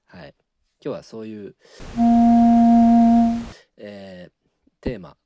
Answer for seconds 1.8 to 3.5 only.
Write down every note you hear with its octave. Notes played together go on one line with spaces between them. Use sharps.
A#3